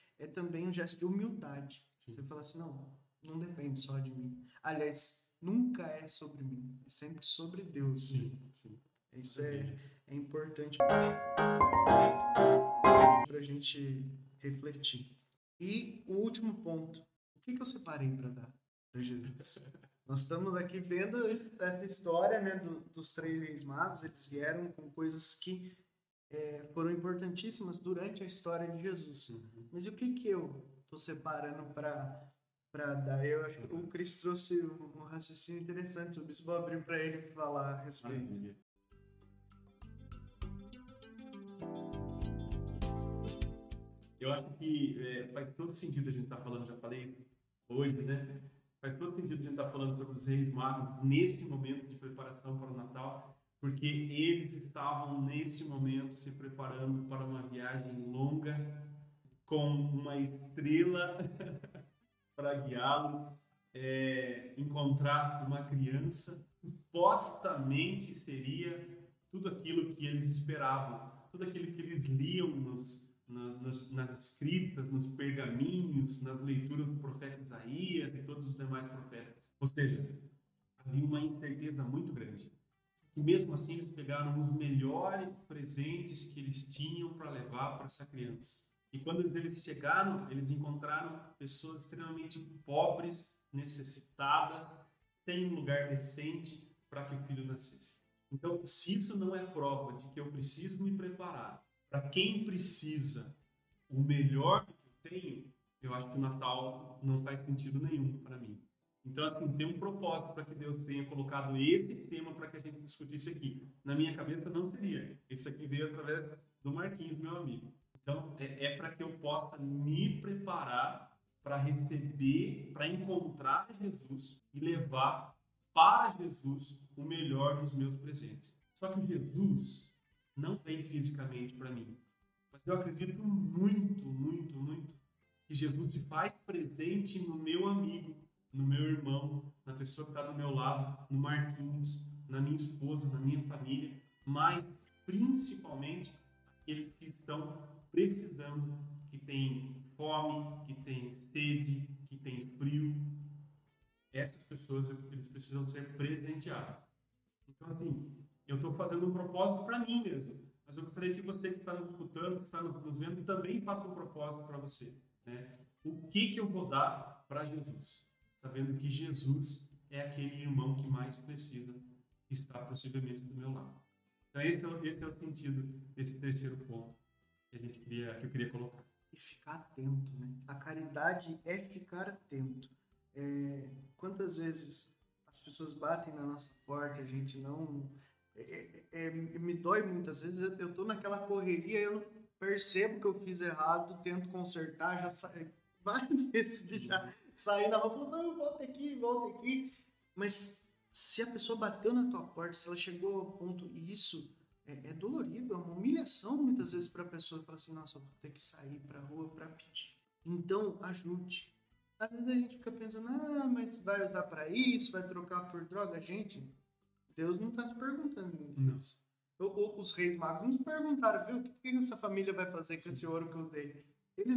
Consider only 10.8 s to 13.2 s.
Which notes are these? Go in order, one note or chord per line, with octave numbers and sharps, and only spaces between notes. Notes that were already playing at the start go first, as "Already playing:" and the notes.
Already playing: C#5 F5
D#3 G#3 D#4 A#4
D#3 G#3 D#4 A#4
C6
A#5
C2 A#2 G3 A#3 F5 G#5
C2 A#2 G3 A#3
C3 G3 C4 F4 G#4 G#5 C6
C6
G5 A#5